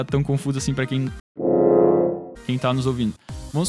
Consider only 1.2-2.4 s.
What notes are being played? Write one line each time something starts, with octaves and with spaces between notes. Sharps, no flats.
C2 F2 G#2 C#3